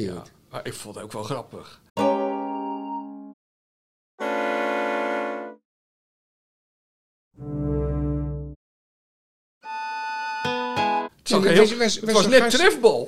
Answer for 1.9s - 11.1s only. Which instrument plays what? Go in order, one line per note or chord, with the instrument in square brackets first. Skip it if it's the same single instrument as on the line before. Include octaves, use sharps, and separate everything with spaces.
[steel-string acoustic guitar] G#3 C#4 G5 [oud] G4 B4 C#5 [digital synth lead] A#5
[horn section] A3 C#4 D4 F4 B4
[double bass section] C2 D3
[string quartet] A5 D#6 F#6
[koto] B3
[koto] G#3 E4 [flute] G#5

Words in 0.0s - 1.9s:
Ja, maar ik vond het ook wel grappig.